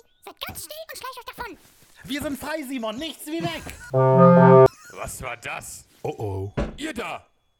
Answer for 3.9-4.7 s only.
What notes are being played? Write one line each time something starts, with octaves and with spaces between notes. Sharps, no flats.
C3
F3
C3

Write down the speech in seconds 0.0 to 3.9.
Seid ganz still und schleicht euch davon. Wir sind frei, Simon, nichts wie weg.